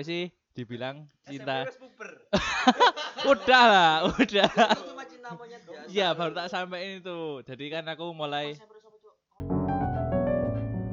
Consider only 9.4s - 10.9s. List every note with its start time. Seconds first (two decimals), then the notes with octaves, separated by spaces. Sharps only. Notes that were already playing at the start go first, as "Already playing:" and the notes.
Already playing: F#1
9.50 F#2 D3 F#3
9.68 G5
9.81 E1 F#5
9.96 E5
10.12 E2 B2 F#3 C#5
10.27 D5
10.42 A1
10.74 F#3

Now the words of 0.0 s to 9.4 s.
sih dibilang cinta. udah lah, udah. Cuma cinta monyet biasa. Iya baru tak sampein itu. Jadi kan aku mulai